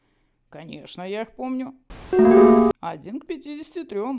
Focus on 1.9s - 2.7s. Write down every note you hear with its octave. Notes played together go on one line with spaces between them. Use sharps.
F#4
A3
A#3
G4
G#4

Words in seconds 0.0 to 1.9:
Конечно, я их помню.